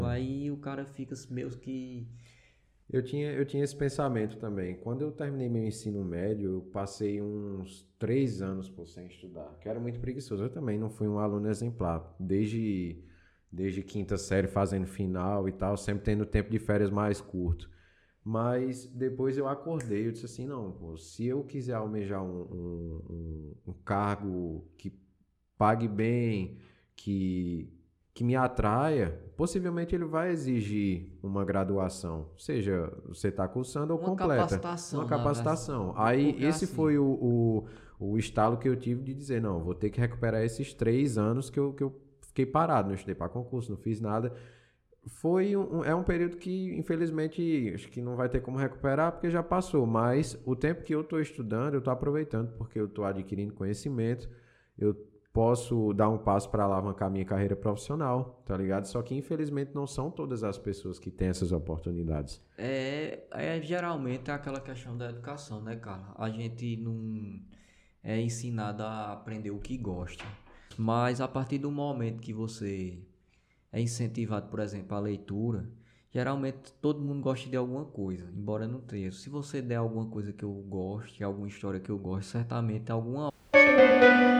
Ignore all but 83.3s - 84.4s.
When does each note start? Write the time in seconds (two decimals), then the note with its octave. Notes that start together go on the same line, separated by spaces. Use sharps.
83.54 D4 C#5
83.66 C4
83.78 B3 C5
83.90 B3
84.01 B3 B4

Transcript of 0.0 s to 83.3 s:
Aí o cara fica meio que Eu tinha, eu tinha esse pensamento também. Quando eu terminei meu ensino médio, eu passei uns três anos por sem estudar, que era muito preguiçoso. Eu também não fui um aluno exemplar. Desde, desde quinta série, fazendo final e tal, sempre tendo tempo de férias mais curto. Mas depois eu acordei, eu disse assim, não, pô, se eu quiser almejar um, um, um- um cargo que pague bem, que, que me atraia, possivelmente ele vai exigir uma graduação, seja você está cursando ou Uma completa. capacitação, Uma capacitação. Aí esse assim- foi o, o, o estalo que eu tive de dizer, não, vou ter que recuperar esses três anos que eu, que eu fiquei parado, não estudei para concurso, não fiz nada. Foi um, é um período que, infelizmente, acho que não vai ter como recuperar porque já passou. Mas o tempo que eu estou estudando, eu estou aproveitando porque eu estou adquirindo conhecimento. Eu posso dar um passo para alavancar minha carreira profissional, tá ligado? Só que, infelizmente, não são todas as pessoas que têm essas oportunidades. É, é geralmente é aquela questão da educação, né, cara? A gente não é ensinado a aprender o que gosta. Mas a partir do momento que você é incentivado, por exemplo, a leitura, geralmente todo mundo gosta de alguma coisa, embora não tenha. Se você der alguma coisa que eu goste, alguma história que eu goste, certamente alguma